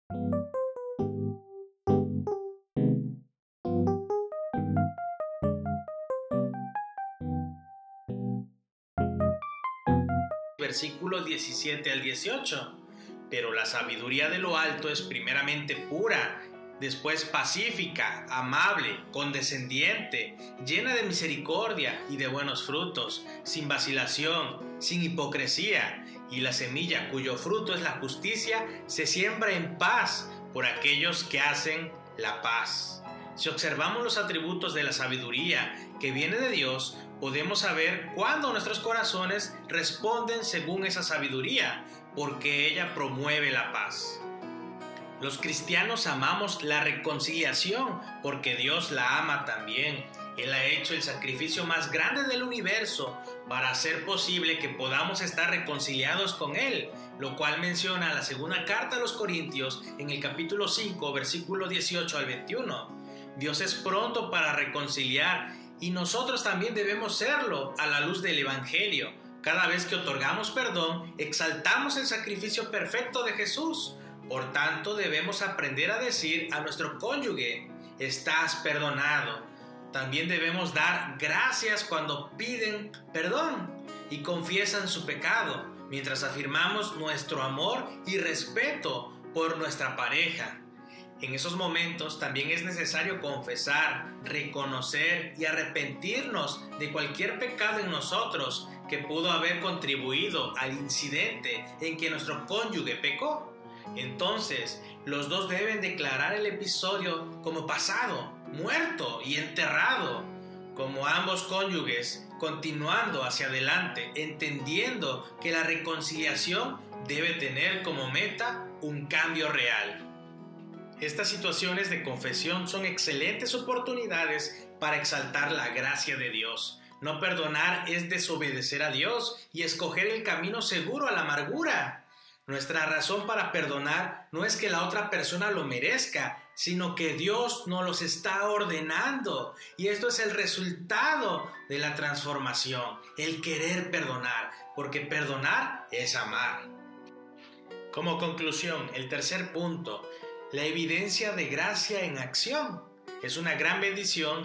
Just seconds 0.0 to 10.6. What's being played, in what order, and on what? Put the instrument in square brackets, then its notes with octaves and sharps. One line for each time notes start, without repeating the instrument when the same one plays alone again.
[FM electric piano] G2 F3 G#3 B3 F5
D5
C5
B4
G#2 D#3 G#3 B3 G4
G2 D3 G#3 B3 G4
G#4
G4
C3 D#3 G#3 B3
G2 F3 B3 F4
G4
G#4
D#5
G2 D#3 G#3 B3 G5
F5
F5
D#5
F2 D3 G#3 D5
F5
D#5
C5
C3 G3 B3 D5
G5
G#5
G5
F2 D#3 B3
B2 G3 B3
F2 C3 F3 G#3 F5
D#5
D6
C6
F2 C3 F3 B3 G#5
F5
D#5